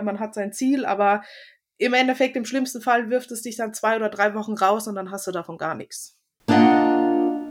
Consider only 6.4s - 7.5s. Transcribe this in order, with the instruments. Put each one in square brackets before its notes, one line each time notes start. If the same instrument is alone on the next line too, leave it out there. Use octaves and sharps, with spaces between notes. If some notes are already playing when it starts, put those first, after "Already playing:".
[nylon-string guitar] A#3 D4 F4 D#5 F#5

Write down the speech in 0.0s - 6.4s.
man hat sein Ziel, aber im Endeffekt, im schlimmsten Fall wirft es dich dann zwei oder drei Wochen raus und dann hast du davon gar nichts.